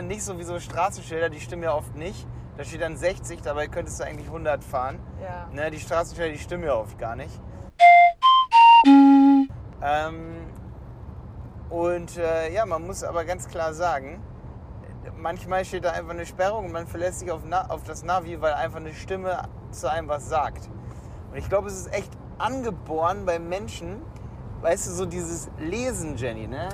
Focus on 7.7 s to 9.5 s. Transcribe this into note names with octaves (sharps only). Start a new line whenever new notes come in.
F5
C6
A#5
C#4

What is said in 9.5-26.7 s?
Ähm, und äh, ja, man muss aber ganz klar sagen, manchmal steht da einfach eine Sperrung und man verlässt sich auf, auf das Navi, weil einfach eine Stimme zu einem was sagt. Und ich glaube, es ist echt angeboren bei Menschen, weißt du, so dieses Lesen, Jenny, ne?